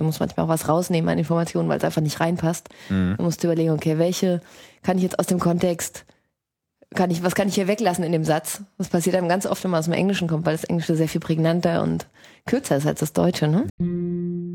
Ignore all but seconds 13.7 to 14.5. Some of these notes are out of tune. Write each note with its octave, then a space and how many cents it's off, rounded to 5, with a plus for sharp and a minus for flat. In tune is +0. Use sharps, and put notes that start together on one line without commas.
F3 +5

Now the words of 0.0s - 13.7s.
Du musst manchmal auch was rausnehmen an Informationen, weil es einfach nicht reinpasst. Mhm. Du musst überlegen, okay, welche kann ich jetzt aus dem Kontext, kann ich, was kann ich hier weglassen in dem Satz? Das passiert einem ganz oft, wenn man aus dem Englischen kommt, weil das Englische sehr viel prägnanter und kürzer ist als das Deutsche, ne?